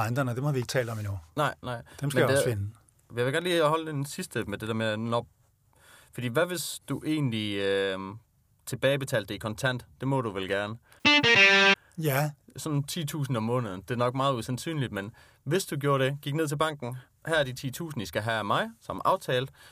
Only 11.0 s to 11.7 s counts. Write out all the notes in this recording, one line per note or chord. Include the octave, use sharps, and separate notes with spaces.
D4
A#3
G3